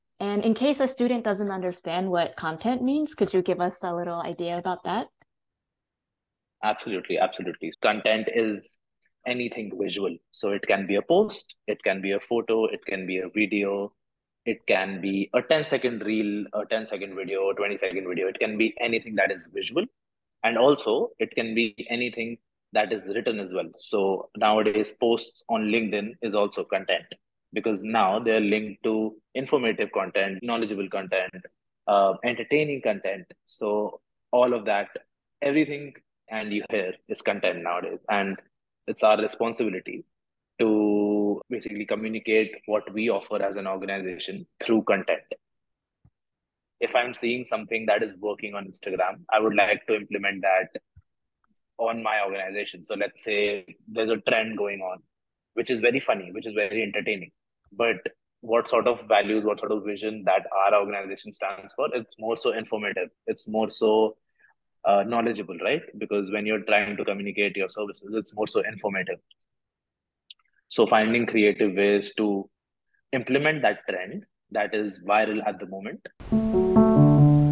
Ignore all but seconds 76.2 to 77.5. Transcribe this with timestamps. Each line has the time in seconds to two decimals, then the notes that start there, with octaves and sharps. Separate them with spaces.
76.32 A3
76.53 F#3
76.76 A3
76.96 D3
77.18 D3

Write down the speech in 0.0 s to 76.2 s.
And in case a student doesn't understand what content means, could you give us a little idea about that? Absolutely, absolutely. Content is anything visual. So it can be a post, it can be a photo, it can be a video, it can be a 10 second reel, a 10 second video, a 20 second video. It can be anything that is visual. And also, it can be anything that is written as well. So nowadays, posts on LinkedIn is also content because now they're linked to informative content, knowledgeable content, uh, entertaining content. So all of that, everything and you hear is content nowadays. And it's our responsibility to basically communicate what we offer as an organization through content. If I'm seeing something that is working on Instagram, I would like to implement that on my organization. So let's say there's a trend going on, which is very funny, which is very entertaining. But what sort of values, what sort of vision that our organization stands for, it's more so informative. It's more so uh, knowledgeable, right? Because when you're trying to communicate your services, it's more so informative. So finding creative ways to implement that trend that is viral at the moment,